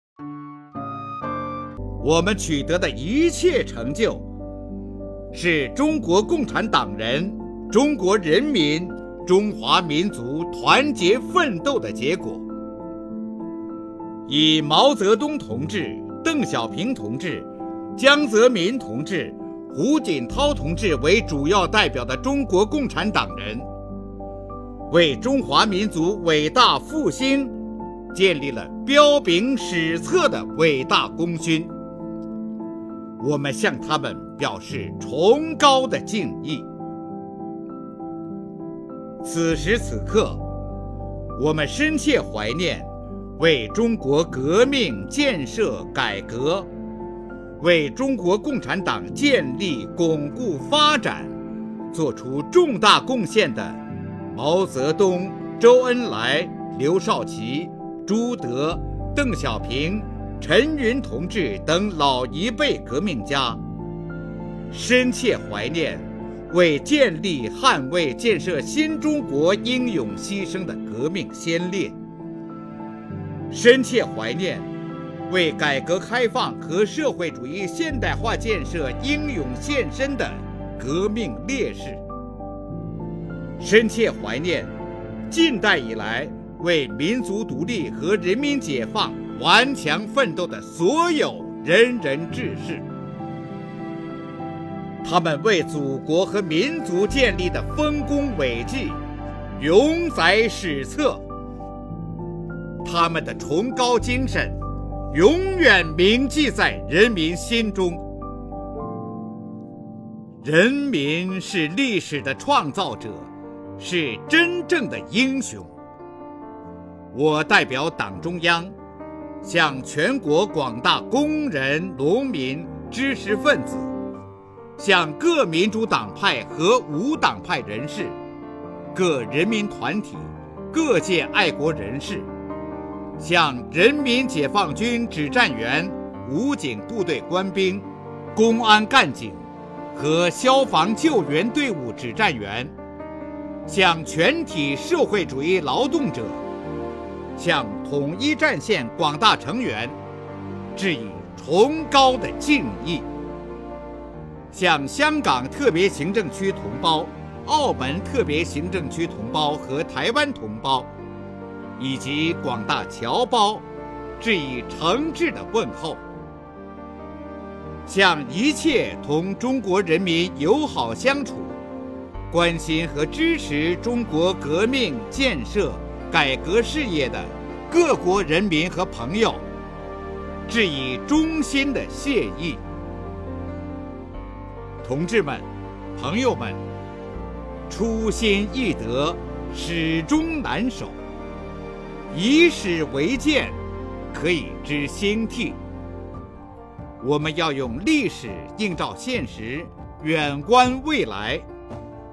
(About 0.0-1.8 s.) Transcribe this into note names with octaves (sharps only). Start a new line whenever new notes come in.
D3 C#6
A1 C#3 F5 D#6
F#1 D4 C5 D6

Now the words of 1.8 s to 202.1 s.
我们取得的一切成就，是中国共产党人、中国人民、中华民族团结奋斗的结果。以毛泽东同志、邓小平同志、江泽民同志、胡锦涛同志为主要代表的中国共产党人。为中华民族伟大复兴建立了彪炳史册的伟大功勋，我们向他们表示崇高的敬意。此时此刻，我们深切怀念为中国革命建设改革、为中国共产党建立巩固发展做出重大贡献的。毛泽东、周恩来、刘少奇、朱德、邓小平、陈云同志等老一辈革命家，深切怀念为建立、捍卫、建设新中国英勇牺牲的革命先烈，深切怀念为改革开放和社会主义现代化建设英勇献身的革命烈士，深切怀念近代以来。为民族独立和人民解放顽强奋斗的所有仁人志士，他们为祖国和民族建立的丰功伟绩永载史册，他们的崇高精神永远铭记在人民心中。人民是历史的创造者，是真正的英雄。我代表党中央，向全国广大工人、农民、知识分子，向各民主党派和无党派人士、各人民团体、各界爱国人士，向人民解放军指战员、武警部队官兵、公安干警和消防救援队伍指战员，向全体社会主义劳动者。向统一战线广大成员致以崇高的敬意，向香港特别行政区同胞、澳门特别行政区同胞和台湾同胞，以及广大侨胞致以诚挚的问候，向一切同中国人民友好相处、关心和支持中国革命建设。改革事业的各国人民和朋友，致以衷心的谢意。同志们、朋友们，初心易得，始终难守。以史为鉴，可以知兴替。我们要用历史映照现实，远观未来。